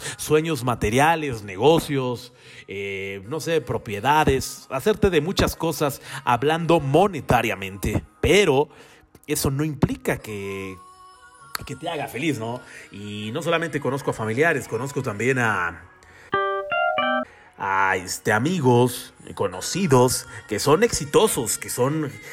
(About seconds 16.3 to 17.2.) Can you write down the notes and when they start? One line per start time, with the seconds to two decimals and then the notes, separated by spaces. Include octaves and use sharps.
16.34 G4 D5
16.72 D#5 F5 F#5
16.98 B3 D5 D#5 G5 E6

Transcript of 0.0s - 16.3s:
sueños materiales, negocios, eh, no sé, propiedades, hacerte de muchas cosas hablando monetariamente, pero eso no implica que, que te haga feliz, ¿no? Y no solamente conozco a familiares, conozco también a,